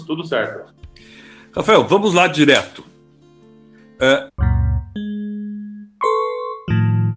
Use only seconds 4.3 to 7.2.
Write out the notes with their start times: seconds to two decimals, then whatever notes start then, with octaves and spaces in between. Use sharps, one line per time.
4.38 C#2 F#2 A#2
4.96 G#3
6.01 A4 B4 C6 C#6
6.68 A2 D#3 F3